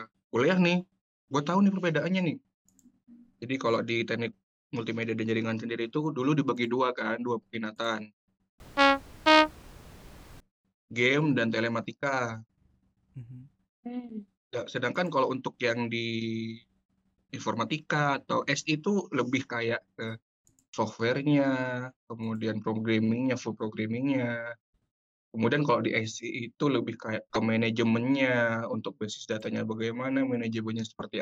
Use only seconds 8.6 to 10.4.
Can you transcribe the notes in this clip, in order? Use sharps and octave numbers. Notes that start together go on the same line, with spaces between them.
C#4
D#4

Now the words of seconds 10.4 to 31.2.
Game dan telematika. Mm-hmm. sedangkan kalau untuk yang di informatika atau S itu lebih kayak ke softwarenya, kemudian programmingnya, full programmingnya, Kemudian kalau di IC itu lebih kayak ke manajemennya, untuk basis datanya bagaimana, manajemennya seperti